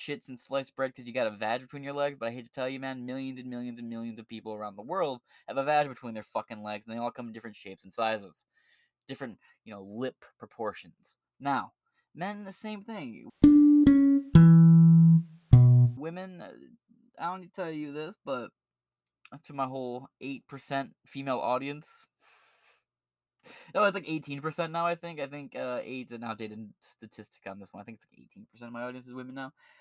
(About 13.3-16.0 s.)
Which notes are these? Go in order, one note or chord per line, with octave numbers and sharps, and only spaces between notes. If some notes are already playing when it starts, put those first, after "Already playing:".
D4
C#4
E3
B2